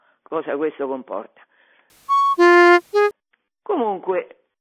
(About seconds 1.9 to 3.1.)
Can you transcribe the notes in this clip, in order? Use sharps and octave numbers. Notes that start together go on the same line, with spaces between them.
C#6
F4
G#4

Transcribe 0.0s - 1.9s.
cosa questo comporta.